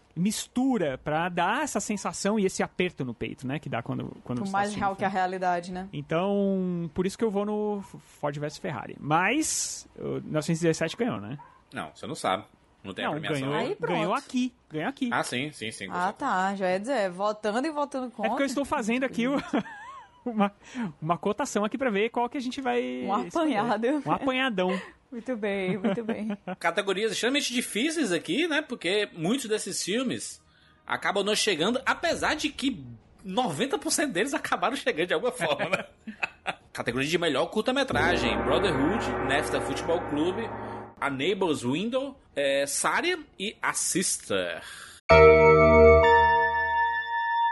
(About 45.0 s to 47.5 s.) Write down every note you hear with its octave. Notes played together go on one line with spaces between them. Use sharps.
D#2 A#4 E5 D6 C#7
A#5 A6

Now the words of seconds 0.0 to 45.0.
mistura pra dar essa sensação e esse aperto no peito, né? Que dá quando, quando você tá mais real que a realidade, né? Então, por isso que eu vou no Ford vs Ferrari. Mas, o 1917 ganhou, né? Não, você não sabe. Não tem a não, premiação. ganhou, ganhou aqui. Ganhou aqui. Ah, sim, sim, sim. Ah, tá. Já ia dizer, votando e votando é contra. porque eu estou fazendo aqui o- uma, uma cotação aqui pra ver qual que a gente vai... Um apanhado. Um apanhadão. Muito bem, muito bem. Categorias extremamente difíceis aqui, né? Porque muitos desses filmes acabam não chegando, apesar de que 90% deles acabaram chegando de alguma forma, né? Categoria de melhor curta-metragem: Brotherhood, NAFTA Futebol Clube, A Neighbor's Window, é, Sária e A Sister.